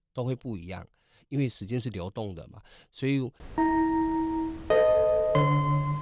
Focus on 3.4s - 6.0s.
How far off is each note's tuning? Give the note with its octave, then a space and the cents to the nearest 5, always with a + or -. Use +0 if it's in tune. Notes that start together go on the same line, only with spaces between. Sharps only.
E4 -30 A#5 +0
A4 +0 C5 -45 D#5 +0
D3 -20 C#5 +0 C6 -25